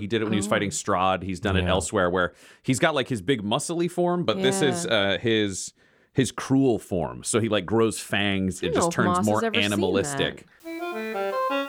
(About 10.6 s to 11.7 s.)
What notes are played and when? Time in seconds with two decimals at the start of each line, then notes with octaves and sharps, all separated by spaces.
10.64 E4
10.80 F4
10.94 A3
11.14 G3
11.33 C5
11.50 C#4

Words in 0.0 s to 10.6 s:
He did it when he was Oh. fighting Strahd. He's done it elsewhere where he's got like his big muscly form, but this is uh, his his cruel form. So he like grows fangs. It just turns Moss more animalistic.